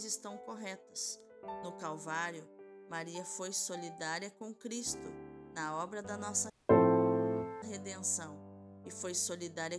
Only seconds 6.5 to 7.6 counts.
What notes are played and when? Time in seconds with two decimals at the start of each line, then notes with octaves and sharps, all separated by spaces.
6.69 A2 F3 A3 C4 A4 C5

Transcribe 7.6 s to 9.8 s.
redenção e foi solidária